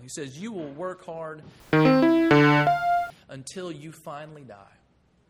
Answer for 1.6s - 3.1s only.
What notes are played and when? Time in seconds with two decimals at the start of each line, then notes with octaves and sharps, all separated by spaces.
1.73 D#3
1.85 C4
2.02 E4
2.31 D3
2.67 F5